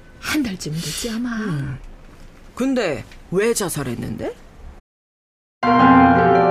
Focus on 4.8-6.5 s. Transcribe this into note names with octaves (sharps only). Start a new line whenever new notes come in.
B2 A#4 F5 C6 G6
F2 B4 F5 G5 G#5
F3 F#4 G4 A4
D5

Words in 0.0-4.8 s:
한 달쯤 됐지, 아마. 음. 근데 왜 자살했는데?